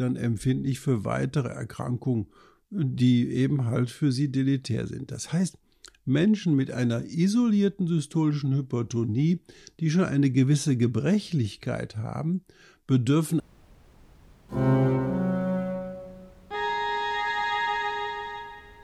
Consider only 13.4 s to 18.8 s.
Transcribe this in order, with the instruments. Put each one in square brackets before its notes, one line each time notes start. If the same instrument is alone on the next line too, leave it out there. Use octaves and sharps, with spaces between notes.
[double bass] C#2 C3
F#3
[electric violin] G#4 A#5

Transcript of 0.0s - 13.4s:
dann empfindlich für weitere Erkrankungen die eben halt für sie deletär sind. Das heißt, Menschen mit einer isolierten systolischen Hypertonie, die schon eine gewisse Gebrechlichkeit haben, bedürfen